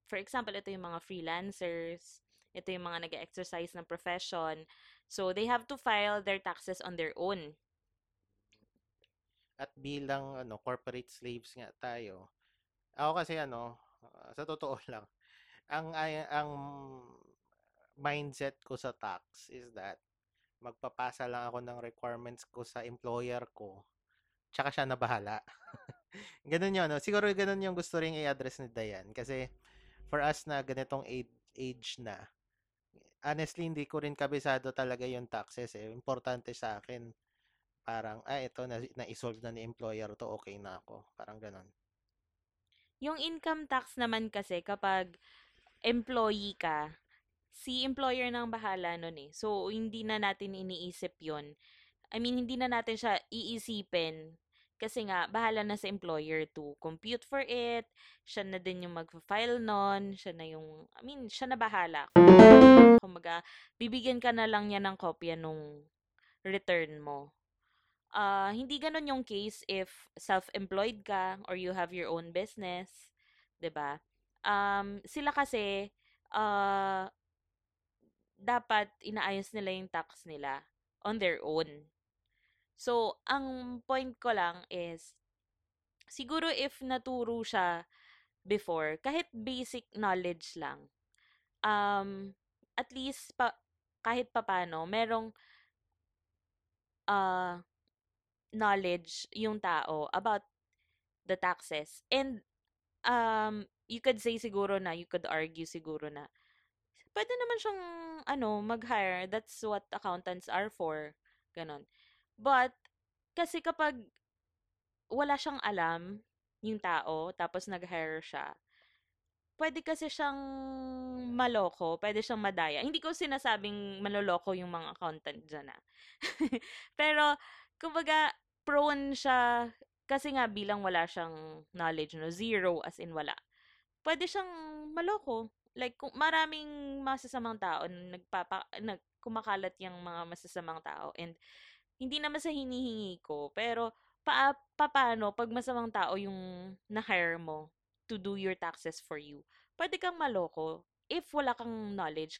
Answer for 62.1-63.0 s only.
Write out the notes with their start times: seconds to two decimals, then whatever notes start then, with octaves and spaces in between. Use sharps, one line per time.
62.16 F3
62.28 F#3
62.39 A3
62.50 C4
62.61 C4
62.77 A#3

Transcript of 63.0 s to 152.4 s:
Kumbaga, bibigyan ka na lang niya ng kopya nung return mo. Uh, hindi ganun yung case if self-employed ka or you have your own business. ba? Um, sila kasi uh, dapat inaayos nila yung tax nila on their own. So, ang point ko lang is siguro if naturo siya before, kahit basic knowledge lang, um, at least pa, kahit papano, merong uh, knowledge yung tao about the taxes. And um, you could say siguro na, you could argue siguro na, pwede naman siyang, ano, mag-hire. That's what accountants are for. Ganon. But, kasi kapag wala siyang alam yung tao, tapos nag-hire siya, pwede kasi siyang maloko, pwede siyang madaya. Hindi ko sinasabing maloloko yung mga accountant dyan ah. Pero, kumbaga, prone siya, kasi nga bilang wala siyang knowledge, no? Zero as in wala. Pwede siyang maloko. Like, kung maraming masasamang tao, nagpapa, nag, kumakalat yung mga masasamang tao. And, hindi naman sa hinihingi ko, pero pa, paano pag masamang tao yung na-hire mo to do your taxes for you, pwede kang maloko if wala kang knowledge.